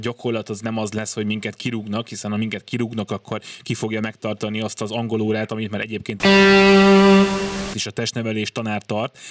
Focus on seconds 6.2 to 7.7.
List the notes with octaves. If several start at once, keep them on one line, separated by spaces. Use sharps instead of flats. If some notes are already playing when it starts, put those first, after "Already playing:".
G3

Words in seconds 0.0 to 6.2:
a gyakorlat az nem az lesz, hogy minket kirúgnak, hiszen ha minket kirúgnak, akkor ki fogja megtartani azt az angol órát, amit már egyébként